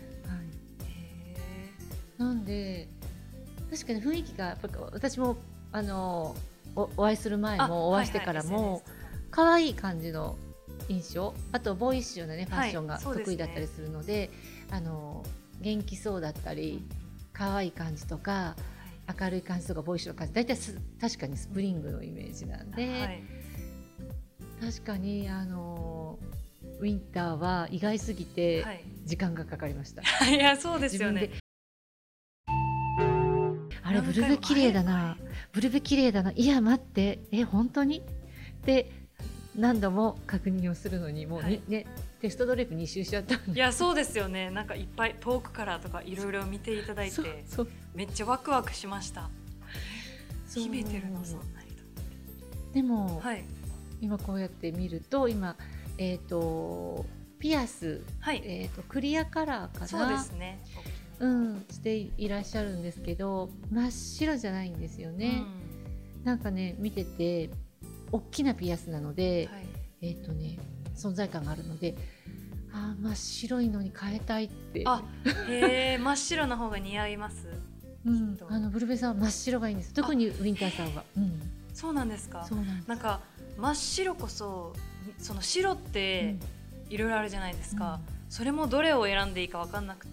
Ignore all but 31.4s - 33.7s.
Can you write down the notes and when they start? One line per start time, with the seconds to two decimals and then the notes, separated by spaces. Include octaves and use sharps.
32.48 C2 A5
32.98 B2 D#3 F#4 G#4